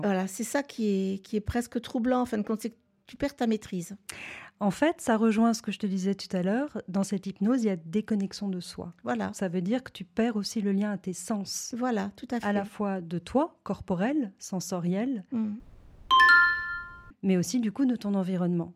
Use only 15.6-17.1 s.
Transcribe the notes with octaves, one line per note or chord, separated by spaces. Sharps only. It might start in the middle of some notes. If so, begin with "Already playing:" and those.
C6
A6
F6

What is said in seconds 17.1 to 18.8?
mais aussi du coup de ton environnement.